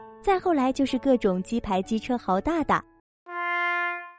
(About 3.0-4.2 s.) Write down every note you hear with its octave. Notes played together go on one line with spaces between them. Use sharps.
F4